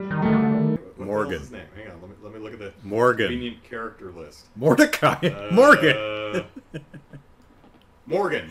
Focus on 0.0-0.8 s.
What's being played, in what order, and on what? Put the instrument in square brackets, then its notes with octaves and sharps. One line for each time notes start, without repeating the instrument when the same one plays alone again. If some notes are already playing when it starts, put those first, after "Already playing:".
Already playing: [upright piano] G3
[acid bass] D#3
[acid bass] D#3 [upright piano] A3
[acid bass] D3
D#3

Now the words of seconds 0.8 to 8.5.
What Morgan. is his name? Hang on, let me let me look at the Morgan. convenient character list. Mordecai. Uh, Morgan. Morgan.